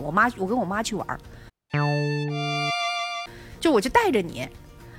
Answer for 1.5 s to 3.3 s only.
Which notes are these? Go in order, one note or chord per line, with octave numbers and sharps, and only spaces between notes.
D3 A5
F5 D6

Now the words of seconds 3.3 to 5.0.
就我就带着你。